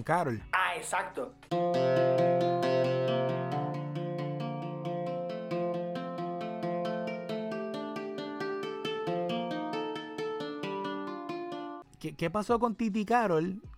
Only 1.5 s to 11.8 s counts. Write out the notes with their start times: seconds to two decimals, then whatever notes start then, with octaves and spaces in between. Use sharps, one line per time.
1.51 F3
1.74 C3
1.96 F3
2.18 F3
2.41 F4
2.63 C3
2.84 C3
3.08 A#3
3.29 F3
3.52 D3
3.74 D3
3.95 F3
4.18 D3
4.40 A#3
4.62 F3
4.85 F3
5.06 C4
5.29 A3
5.51 F3
5.74 F3
5.95 C4
6.18 F3
6.41 A3
6.63 F3
6.85 A3
7.07 A#4
7.29 A3
7.51 G4
7.74 D4
7.96 G4
8.18 D4
8.40 G4
8.63 A4
8.85 A4
9.07 F3
9.29 A#3
9.51 D#4
9.73 A4
9.95 A4
10.18 A4
10.40 D4
10.63 G3
10.84 D4
11.07 F4
11.29 F4
11.52 D4